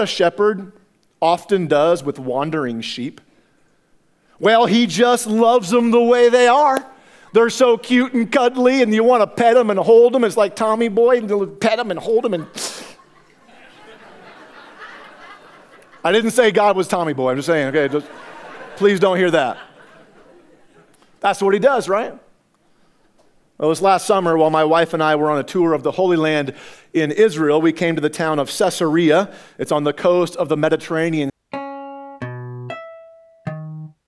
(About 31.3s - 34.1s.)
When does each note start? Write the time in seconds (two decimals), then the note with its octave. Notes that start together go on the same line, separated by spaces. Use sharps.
31.53 C#4
32.22 B2
32.70 E5
33.47 D#3